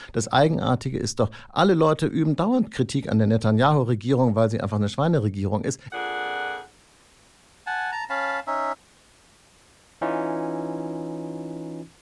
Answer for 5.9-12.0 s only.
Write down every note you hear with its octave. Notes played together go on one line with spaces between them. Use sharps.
F2 A#2 D4 G#4 F#5
F#5 G#5 A5
A5 A#5
C#4 F5 A5 B5
C#4 D#4 E5
E3 C#4 D#4 F4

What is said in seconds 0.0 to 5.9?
Das Eigenartige ist doch, alle Leute üben dauernd Kritik an der Netanyahu-Regierung, weil sie einfach eine Schweineregierung ist.